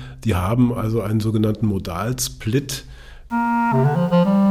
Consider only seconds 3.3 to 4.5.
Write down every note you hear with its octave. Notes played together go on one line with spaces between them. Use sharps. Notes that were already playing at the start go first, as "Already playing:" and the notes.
Already playing: A#3
C3
D3
F3
F3
G3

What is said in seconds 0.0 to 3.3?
die haben also einen sogenannten Modalsplit